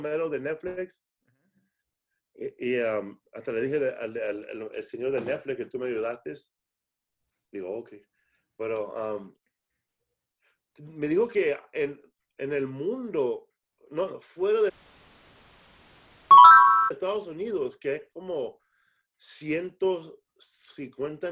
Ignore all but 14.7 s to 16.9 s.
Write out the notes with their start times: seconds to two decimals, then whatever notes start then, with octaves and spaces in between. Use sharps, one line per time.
16.31 C#6
16.37 B5
16.44 E6
16.51 G6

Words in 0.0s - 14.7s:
Mero de Netflix. Y, y, um, hasta le dije al, al- al- al señor de Netflix que tú me ayudaste. Digo, ok. Pero um, me dijo que en, en el mundo, no, fuera de